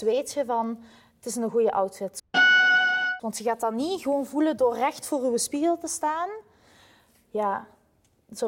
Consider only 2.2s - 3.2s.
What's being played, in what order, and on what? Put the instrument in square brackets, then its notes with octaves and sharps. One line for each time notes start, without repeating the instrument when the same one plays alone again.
[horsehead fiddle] F#5